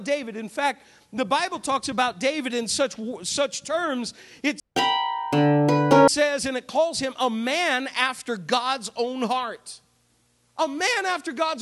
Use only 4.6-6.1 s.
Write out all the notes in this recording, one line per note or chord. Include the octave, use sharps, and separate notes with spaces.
G5 A#5 B5
D3
B4
C#4 A#4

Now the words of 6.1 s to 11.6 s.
says, and it calls him a man after God's own heart. A man after God's